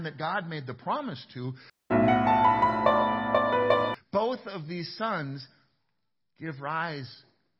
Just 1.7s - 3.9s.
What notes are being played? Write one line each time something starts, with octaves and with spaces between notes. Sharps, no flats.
B1 A2 F#3 E5
F#5
A5
B5
B5
D5
D5
B4
D5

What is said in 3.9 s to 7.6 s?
both of these sons give rise